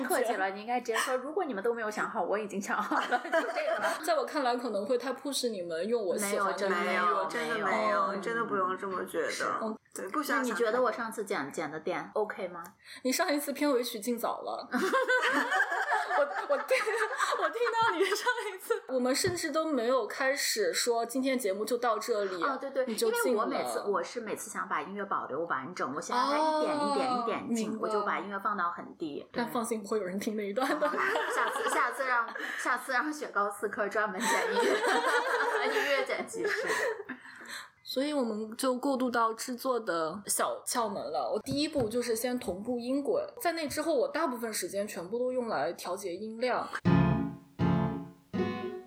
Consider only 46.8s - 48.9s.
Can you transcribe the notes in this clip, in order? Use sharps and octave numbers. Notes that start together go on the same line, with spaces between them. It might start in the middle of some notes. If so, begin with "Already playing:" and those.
D2 C#3 F3 G#3
D2 C#3 F3 A3 D4
G#3 B3 F#4